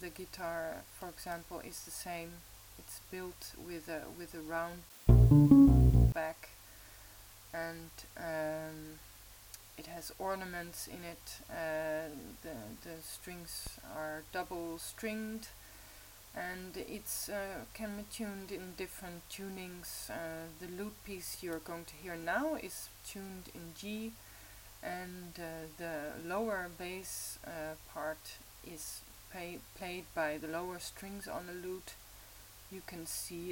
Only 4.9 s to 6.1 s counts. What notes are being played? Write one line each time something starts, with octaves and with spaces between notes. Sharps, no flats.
A#1
D3
C#4
B1
A#1